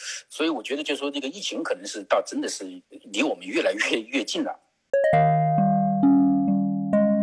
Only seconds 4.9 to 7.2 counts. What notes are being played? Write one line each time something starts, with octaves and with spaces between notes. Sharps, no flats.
C#5
D#5
D#3 F5
G3
C#4
G3
G#3 D#5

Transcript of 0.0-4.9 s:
所以我觉得就说这个疫情可能是到真的是离我们越来越越近了。